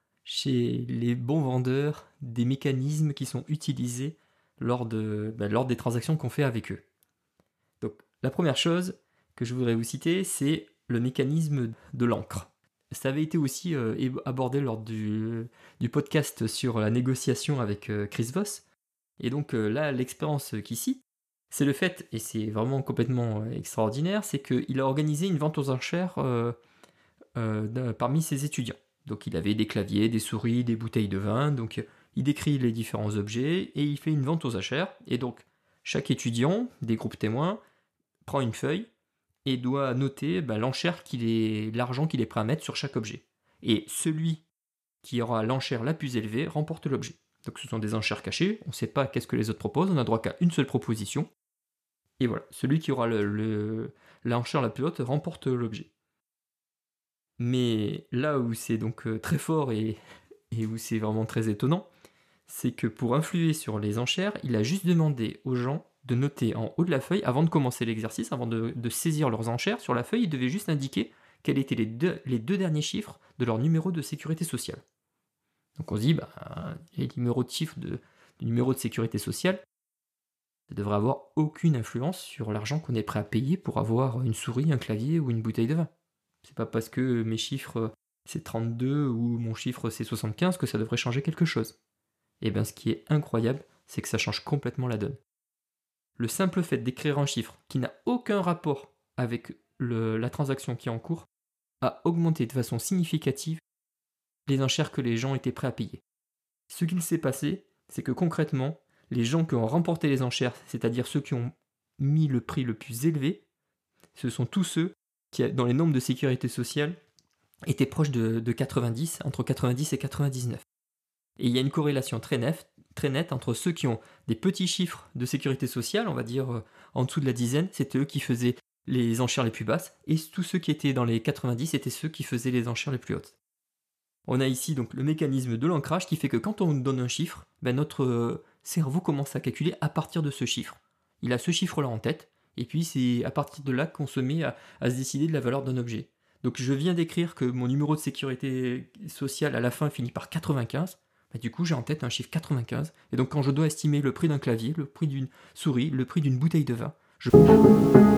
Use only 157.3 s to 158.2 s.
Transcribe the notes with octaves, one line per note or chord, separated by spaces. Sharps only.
D#2 C#3 E3 G#3 G#4
A3 A4
G#3 G#4
G#3 G#4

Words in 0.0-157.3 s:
chez les bons vendeurs des mécanismes qui sont utilisés ben, lors des transactions qu'on fait avec eux. Donc la première chose que je voudrais vous citer, c'est le mécanisme de l'encre. Ça avait été aussi euh, abordé lors du, podcast sur la négociation avec euh, Chris Voss. Et donc euh, là, l'expérience qu'ici, c'est le fait, et c'est vraiment complètement extraordinaire, c'est qu'il a organisé une vente aux enchères parmi ses étudiants. Donc il avait des claviers, des souris, des bouteilles de vin, donc il décrit les différents objets et il fait une vente aux enchères. Et donc chaque étudiant, des groupes témoins, prend une feuille et doit noter bah, l'enchère qu'il est, l'argent qu'il est prêt à mettre sur chaque objet. Et celui qui aura l'enchère la plus élevée remporte l'objet. Donc ce sont des enchères cachées, on ne sait pas qu'est-ce que les autres proposent, on n'a droit qu'à une seule proposition. Et voilà, celui qui aura le, l'enchère la plus haute remporte l'objet. Mais là où c'est donc euh, très fort et, où c'est vraiment très étonnant, c'est que pour influer sur les enchères, il a juste demandé aux gens de noter en haut de la feuille, avant de commencer l'exercice, avant de, saisir leurs enchères, sur la feuille, ils devaient juste indiquer quels étaient les deux, derniers chiffres de leur numéro de sécurité sociale. Donc on se dit, bah, les numéros de chiffres numéro de sécurité sociale, ça devrait avoir aucune influence sur l'argent qu'on est prêt à payer pour avoir une souris, un clavier ou une bouteille de vin. C'est pas parce que mes chiffres c'est 32 ou mon chiffre c'est 75 que ça devrait changer quelque chose. Et eh bien ce qui est incroyable, c'est que ça change complètement la donne le simple fait d'écrire un chiffre qui n'a aucun rapport avec la transaction qui est en cours a augmenté de façon significative les enchères que les gens étaient prêts à payer. Ce qu'il s'est passé, c'est que concrètement, les gens qui ont remporté les enchères, c'est-à-dire ceux qui ont mis le prix le plus élevé, ce sont tous ceux qui, dans les nombres de sécurité sociale, étaient proches de, de 90, entre 90 et 99. Et il y a une corrélation très, très nette entre ceux qui ont des petits chiffres de sécurité sociale, on va dire euh, en dessous de la dizaine, c'était eux qui faisaient les enchères les plus basses, et tous ceux qui étaient dans les 90 étaient ceux qui faisaient les enchères les plus hautes. On a ici donc le mécanisme de l'ancrage qui fait que quand on donne un chiffre, ben notre euh, cerveau commence à calculer à partir de ce chiffre. Il a ce chiffre-là en tête, et puis c'est à partir de là qu'on se met à, se décider de la valeur d'un objet. Donc je viens d'écrire que mon numéro de sécurité sociale à la fin finit par 95. Bah, du coup j'ai en tête un chiffre 95, et donc quand je dois estimer le prix d'un clavier, le prix d'une souris, le prix d'une bouteille de vin, je